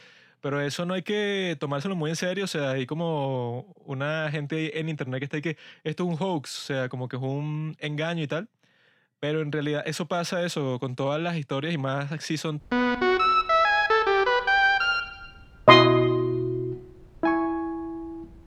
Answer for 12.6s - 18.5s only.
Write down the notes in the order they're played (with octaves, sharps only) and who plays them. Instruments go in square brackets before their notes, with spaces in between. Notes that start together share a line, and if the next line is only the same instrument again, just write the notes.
[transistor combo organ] B3
F#4
E6
E5
G#5
A4
G4
B4
G5
F6
[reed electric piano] B2 E4 F#4 [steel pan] D#5 C6 D#6
[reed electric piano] E4 G#5 C#6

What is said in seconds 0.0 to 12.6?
Pero eso no hay que tomárselo muy en serio. O sea, hay como una gente en internet que está ahí que esto es un hoax, o sea, como que es un engaño y tal. Pero en realidad eso pasa eso con todas las historias y más si son